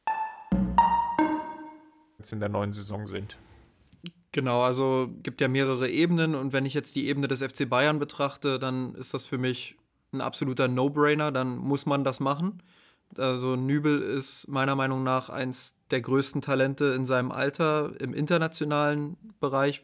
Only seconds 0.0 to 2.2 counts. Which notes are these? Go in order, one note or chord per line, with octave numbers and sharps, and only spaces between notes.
A5
B1
A#5
D#4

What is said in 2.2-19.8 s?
jetzt in der neuen Saison sind? Genau, also gibt ja mehrere Ebenen und wenn ich jetzt die Ebene des FC Bayern betrachte, dann ist das für mich ein absoluter No-Brainer, dann muss man das machen. Also Nübel ist meiner Meinung nach eins der größten Talente in seinem Alter im internationalen Bereich.